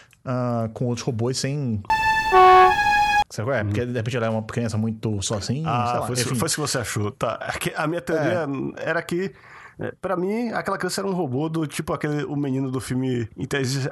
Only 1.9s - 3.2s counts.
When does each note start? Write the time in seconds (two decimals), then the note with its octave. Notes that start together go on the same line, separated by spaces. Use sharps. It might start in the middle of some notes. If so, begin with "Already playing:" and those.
Already playing: A5
2.33 F#4 G#5